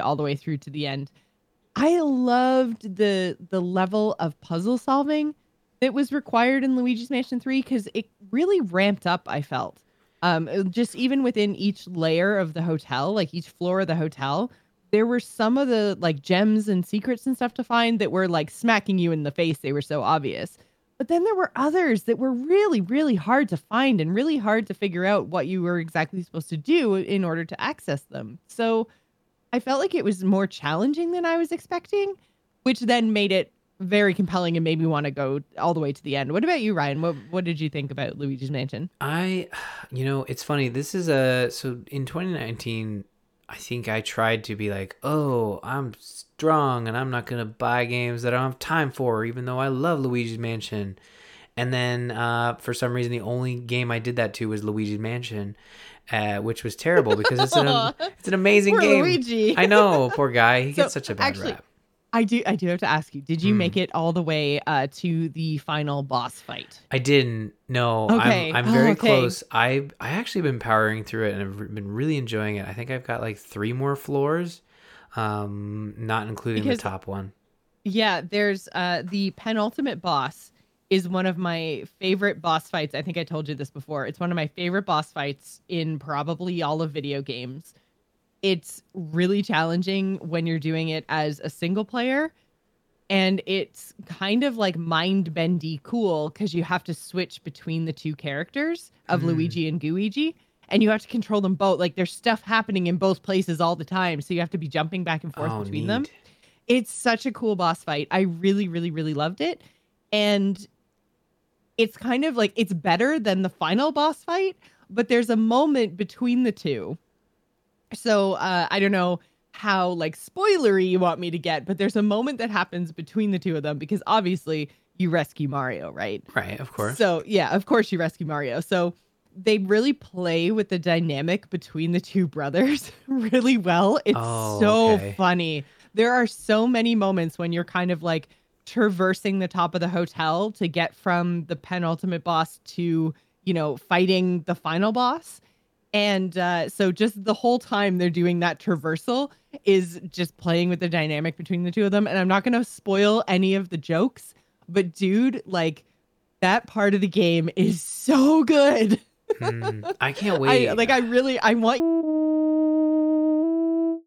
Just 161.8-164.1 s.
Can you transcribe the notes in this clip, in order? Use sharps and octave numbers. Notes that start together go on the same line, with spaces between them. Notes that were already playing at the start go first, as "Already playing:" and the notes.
Already playing: E4
D#4
E4